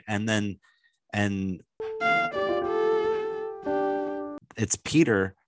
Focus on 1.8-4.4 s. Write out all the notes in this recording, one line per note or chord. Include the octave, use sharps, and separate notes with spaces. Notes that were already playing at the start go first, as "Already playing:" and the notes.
Already playing: A4
F5
G4 D5
F4
G4
A4
D4 G4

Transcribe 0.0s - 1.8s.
And then, and